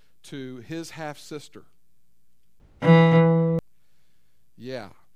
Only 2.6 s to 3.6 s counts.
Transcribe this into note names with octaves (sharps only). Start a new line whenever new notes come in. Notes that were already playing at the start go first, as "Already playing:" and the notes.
E3